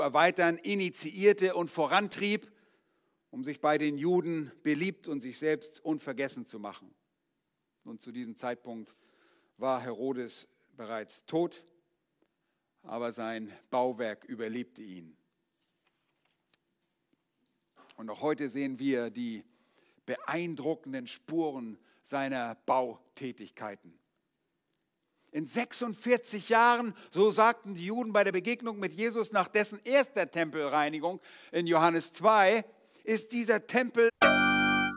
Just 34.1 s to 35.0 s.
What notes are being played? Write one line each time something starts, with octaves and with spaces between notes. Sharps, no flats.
G1 C#5 D#5 E5 G5 D6 F6 F#6